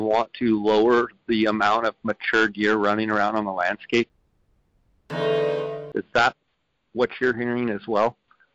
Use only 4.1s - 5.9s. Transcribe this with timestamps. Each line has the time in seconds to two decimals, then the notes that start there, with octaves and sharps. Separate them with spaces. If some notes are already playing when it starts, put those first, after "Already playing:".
5.10 E2 D3 D#4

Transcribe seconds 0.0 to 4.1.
want to lower the amount of mature deer running around on the landscape.